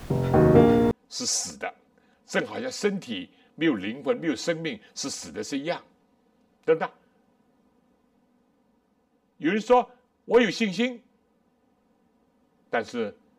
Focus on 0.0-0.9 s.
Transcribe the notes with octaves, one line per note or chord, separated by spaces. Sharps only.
F1
D#2 D#3 F#3
A#1 A#3